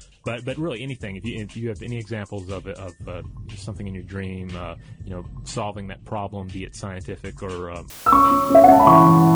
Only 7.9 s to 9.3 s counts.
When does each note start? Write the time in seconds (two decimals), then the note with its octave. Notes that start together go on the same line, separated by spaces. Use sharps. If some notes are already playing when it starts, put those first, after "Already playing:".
8.06 E6
8.12 C#4 C#6
8.31 C#4
8.50 C#4 E5
8.64 F#5
8.68 C#4 A5
8.80 B5
8.87 E3 C#6
9.06 E3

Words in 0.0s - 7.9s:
But but really anything if you if you have any examples of of uh, something in your dream, uh, you know, solving that problem, be it scientific or um,